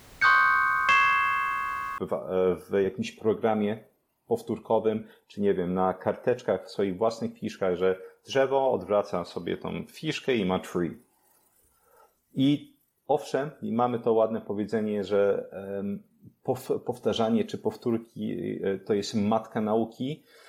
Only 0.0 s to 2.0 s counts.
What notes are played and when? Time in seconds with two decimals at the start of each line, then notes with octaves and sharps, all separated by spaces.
0.21 C6 C#6 D#6 F#6 G6 C#7
0.89 C#6 G#6 C7 E7 G7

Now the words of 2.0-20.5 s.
w, w jakimś programie powtórkowym, czy nie wiem, na karteczkach w swoich własnych fiszkach, że drzewo odwraca sobie tą fiszkę i ma tree. I owszem, mamy to ładne powiedzenie, że powtarzanie czy powtórki e, to jest matka nauki,